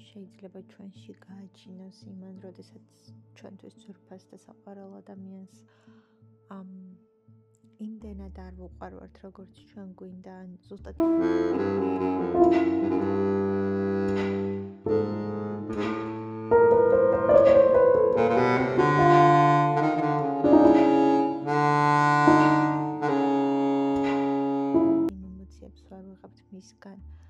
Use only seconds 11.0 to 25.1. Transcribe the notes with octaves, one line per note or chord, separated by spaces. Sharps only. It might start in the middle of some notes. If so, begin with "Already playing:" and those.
Already playing: E4
F2
F#2
G2
F#2
F#2
F2
F4
F#2 E4
G2
F#2
G2
G#2 A4
A2
G#2
A2
A#4
B4
C5
C5
D5
C#5
C#5
C5
B4
A4
A#2 A4
A#2
B2 G4
C3 G4
D3 F#4
F4
D3
D#3
D#3
D3
C#3
C#3 D4
D#4
E4
D3
D#4
D3
C#3
E4